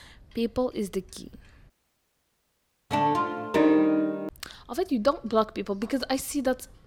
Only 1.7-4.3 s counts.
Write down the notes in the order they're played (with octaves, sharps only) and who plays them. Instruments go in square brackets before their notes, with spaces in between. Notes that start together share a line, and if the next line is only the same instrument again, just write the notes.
[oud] D3 A3 D4
F4
[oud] D#3 G3 [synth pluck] D4 D#4 A#4